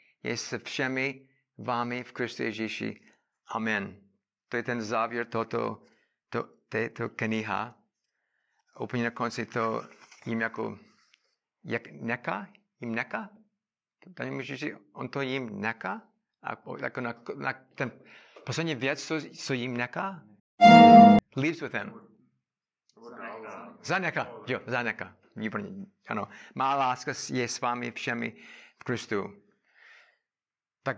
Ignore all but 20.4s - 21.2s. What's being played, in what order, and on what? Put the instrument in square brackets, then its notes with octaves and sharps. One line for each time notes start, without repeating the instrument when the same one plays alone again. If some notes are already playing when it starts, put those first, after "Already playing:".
[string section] G#2 E3 A#3 F5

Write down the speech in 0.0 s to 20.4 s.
je se všemi vámi v Kristu Ježíši Amen. To je ten závěr tohoto, to, této kniha. Úplně na konci to jim jako, jak neka, jim neka. Tady můžeš říct, on to jim neka. A jako na, na ten poslední věc, co, co jim neka,